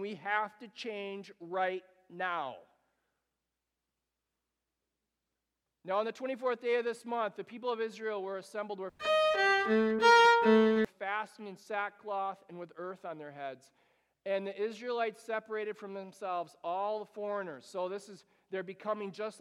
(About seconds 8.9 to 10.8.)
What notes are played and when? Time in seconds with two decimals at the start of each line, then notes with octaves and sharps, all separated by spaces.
9.02 D#5
9.36 G4
9.68 A3
10.01 A#4
10.43 A3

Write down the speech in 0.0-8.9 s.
we have to change right now. Now, on the 24th day of this month, the people of Israel were assembled, were